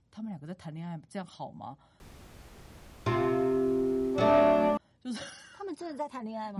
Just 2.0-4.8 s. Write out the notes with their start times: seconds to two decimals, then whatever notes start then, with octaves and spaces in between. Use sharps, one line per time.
3.06 C3 F4
4.18 F#3 A3 D4